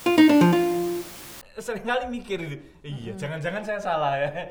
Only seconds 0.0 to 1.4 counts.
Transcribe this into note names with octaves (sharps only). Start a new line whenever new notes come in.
F4
D#4
D4
F3
F4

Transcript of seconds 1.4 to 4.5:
sering kali mikir itu. Iya, jangan-jangan saya salah ya.